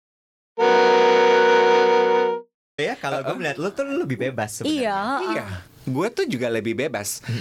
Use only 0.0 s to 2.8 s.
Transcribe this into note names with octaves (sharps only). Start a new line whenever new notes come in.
F#3 B3 A#4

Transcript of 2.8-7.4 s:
ya, kalau gue melihat lo tuh lo lebih bebas sebenarnya. Iya Iya. Gue tuh juga lebih bebas.